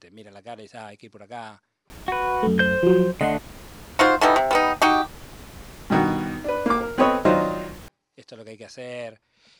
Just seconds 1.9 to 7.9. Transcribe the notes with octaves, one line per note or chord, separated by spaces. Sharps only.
F#4 B4
F#2 A3
C5 G6
F3 F#3
D3 A3 D4 D#5 F#5 C6
D#4 F4 F#4 C5
D3 E3 G3 D#4
C3
G3 B3 D#4
D#4 F#4 G4
G2 B2 D#3 B3 F#4
D4 B4
A#3 D6
A#4
B3 C4 A4 B4 C#5 D#5
D#3 F#3 D4 D#4 F4 C5